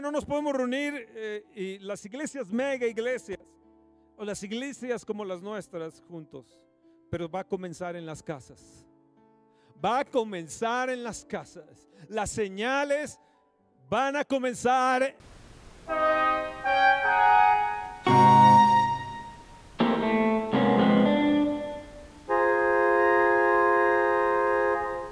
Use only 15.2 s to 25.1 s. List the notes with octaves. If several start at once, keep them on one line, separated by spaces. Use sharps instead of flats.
C4 D#4 G4 D#5
C#4 C#5 G5
G#4 F#5 G#5 A#5
G#2 C3 F#4 A#5
A3 A#3 C4 E4 G4
A3
G#2 C3 A#3 B3 C#4
G#2 C3 F3 G#3 B3 C4
D4
F4 G#4 C5 G#5 A#5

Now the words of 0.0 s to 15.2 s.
no nos podemos reunir eh, y las iglesias mega iglesias o las iglesias como las nuestras juntos, pero va a comenzar en las casas. Va a comenzar en las casas. Las señales van a comenzar